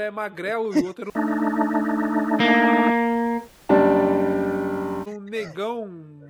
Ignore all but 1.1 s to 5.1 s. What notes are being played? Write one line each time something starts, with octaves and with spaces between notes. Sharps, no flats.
A3 D4 D#4
A#3
F#1 G3 D4 A5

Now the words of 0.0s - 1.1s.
é magrelo e o outro